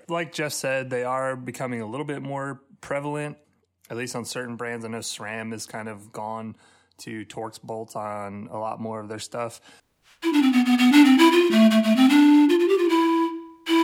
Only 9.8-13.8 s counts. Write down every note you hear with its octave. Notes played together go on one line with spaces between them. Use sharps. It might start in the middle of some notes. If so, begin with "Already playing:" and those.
E4
D4
C4
B3
B3
B3
D4
C4
E4
F4
A3
A3
A3
C4
D4
F4
F4
G4
F4
E4
E4